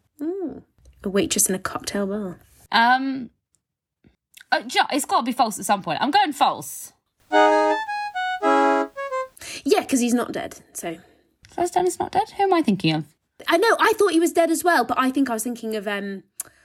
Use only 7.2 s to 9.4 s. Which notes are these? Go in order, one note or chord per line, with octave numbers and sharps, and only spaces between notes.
D#4 G#4 F#5
G#5
A5
G#5
F#5
C#4 E4 G#4 E5
C#5
C5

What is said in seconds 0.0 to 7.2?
A waitress in a cocktail bar. Um, uh, do you know, it's got to be false at some point. I'm going false.